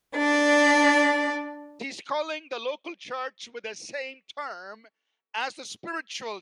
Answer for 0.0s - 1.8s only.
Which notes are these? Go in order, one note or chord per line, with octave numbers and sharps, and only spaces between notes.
D4 D5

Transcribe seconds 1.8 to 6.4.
he's calling the local church with the same term as the spiritual